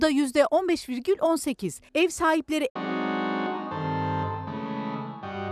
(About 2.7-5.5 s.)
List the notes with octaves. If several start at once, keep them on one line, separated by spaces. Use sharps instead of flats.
F#3 G#3 C4 D4 D#4 F#4
D#4
G2 D#3 C4 A4 C5 A5
C#3 E3 G#3 A3
G2 G3 F#4 D#5 G5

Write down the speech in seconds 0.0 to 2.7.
da %15,18. Ev sahipleri